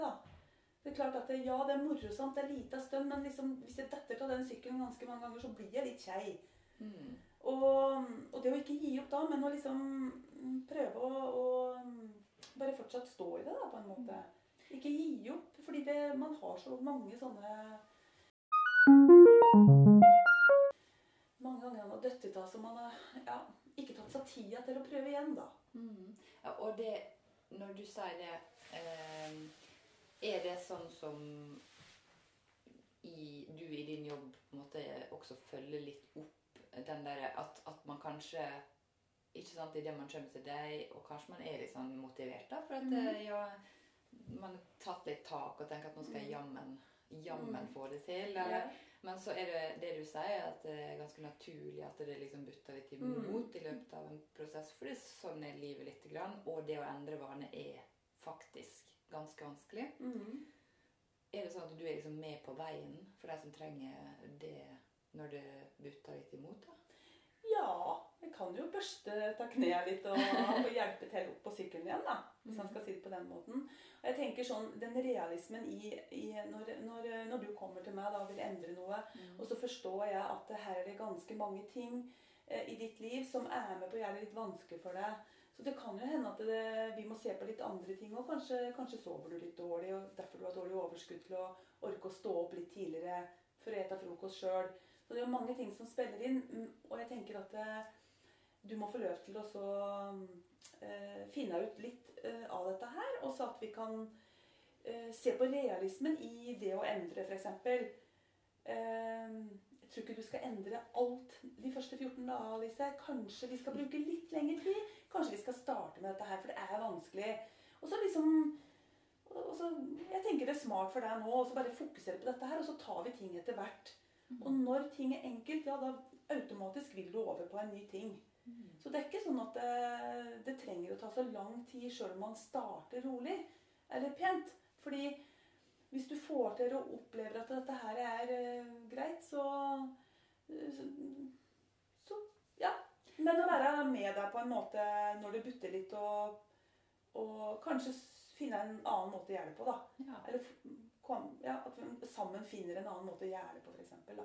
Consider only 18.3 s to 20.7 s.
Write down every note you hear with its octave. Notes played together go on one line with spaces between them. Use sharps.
D#6
F#6
C#4
F4
A#4
A#5
G#3
C#3
G#3
F5
F6
C#5